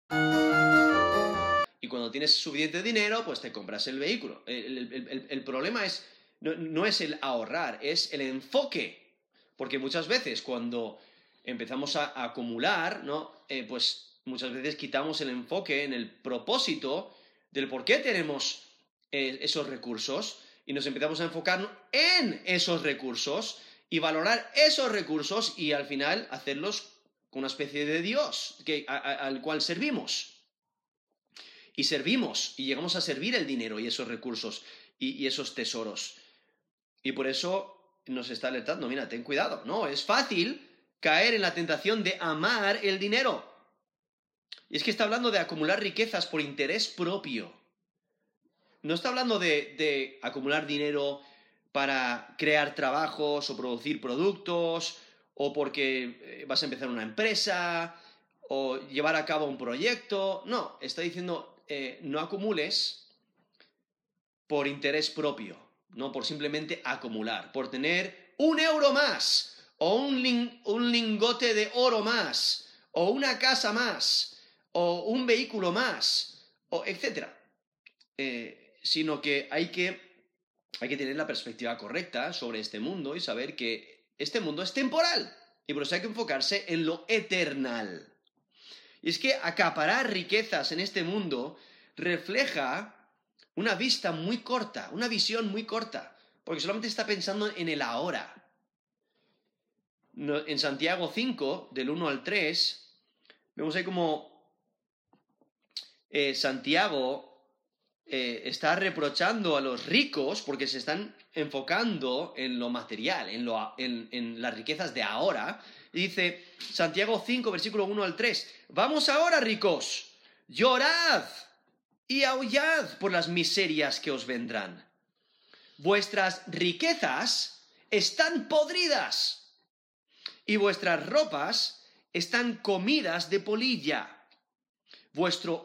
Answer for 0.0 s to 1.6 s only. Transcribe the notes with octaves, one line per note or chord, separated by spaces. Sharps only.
D#3 F#5
A#3 D#4
D#3 F5
A#3 D#4
F2 D5
F3 G#3
F2 D5